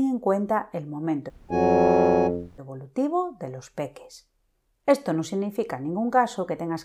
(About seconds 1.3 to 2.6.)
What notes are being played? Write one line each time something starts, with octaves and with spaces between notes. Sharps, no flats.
F2 F#3 F#4 G#5